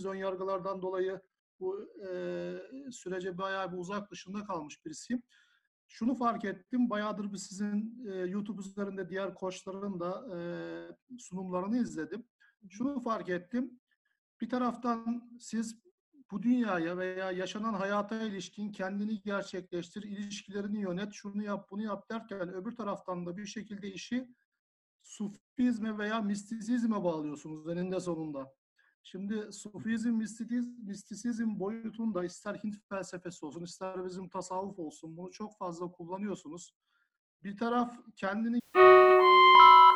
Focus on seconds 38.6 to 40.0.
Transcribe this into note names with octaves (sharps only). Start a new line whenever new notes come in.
F#4 D#5
C6
B5 E6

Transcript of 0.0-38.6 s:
ön yargılardan dolayı bu e, sürece bayağı bir uzak dışında kalmış birisiyim. Şunu fark ettim, bayağıdır bir sizin e, YouTube üzerinde diğer koçların da e, sunumlarını izledim. Şunu fark ettim, bir taraftan siz bu dünyaya veya yaşanan hayata ilişkin kendini gerçekleştir, ilişkilerini yönet, şunu yap, bunu yap derken öbür taraftan da bir şekilde işi sufizme veya mistisizme bağlıyorsunuz eninde sonunda. Şimdi sufizm, mistisizm, mistisizm boyutunda ister Hint felsefesi olsun, ister bizim tasavvuf olsun bunu çok fazla kullanıyorsunuz. Bir taraf kendini